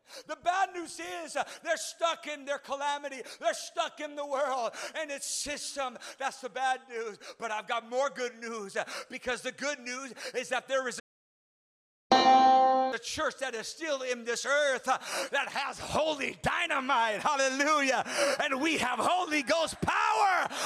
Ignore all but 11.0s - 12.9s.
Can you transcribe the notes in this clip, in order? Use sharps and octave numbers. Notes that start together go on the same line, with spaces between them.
C4